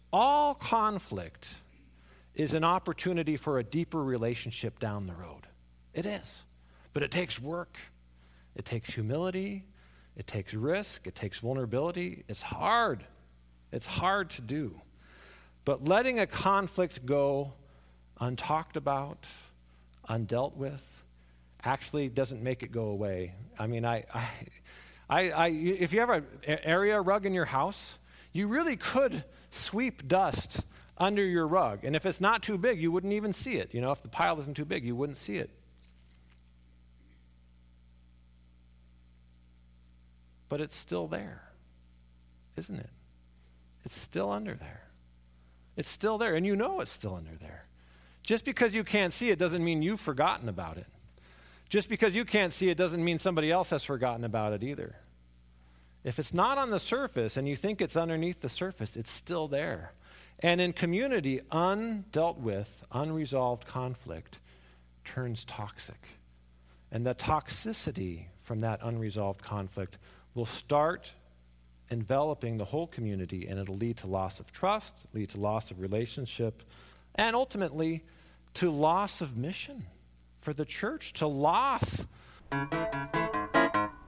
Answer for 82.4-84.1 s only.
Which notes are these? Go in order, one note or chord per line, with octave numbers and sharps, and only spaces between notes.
C#3
E3 A3
C#3
E3 A3
G#2
F3 A#3 C#4 E4
G#2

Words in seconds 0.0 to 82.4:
All conflict is an opportunity for a deeper relationship down the road. It is. But it takes work, it takes humility, it takes risk, it takes vulnerability. It's hard. It's hard to do. But letting a conflict go untalked about, undealt with, actually doesn't make it go away. I mean, I, I, I, I if you have an area rug in your house, you really could sweep dust under your rug. And if it's not too big, you wouldn't even see it. You know, if the pile isn't too big, you wouldn't see it. But it's still there, isn't it? It's still under there. It's still there, and you know it's still under there. Just because you can't see it doesn't mean you've forgotten about it. Just because you can't see it doesn't mean somebody else has forgotten about it either. If it's not on the surface and you think it's underneath the surface, it's still there. And in community, undealt with, unresolved conflict turns toxic. And the toxicity from that unresolved conflict will start enveloping the whole community, and it'll lead to loss of trust, lead to loss of relationship, and ultimately to loss of mission for the church, to loss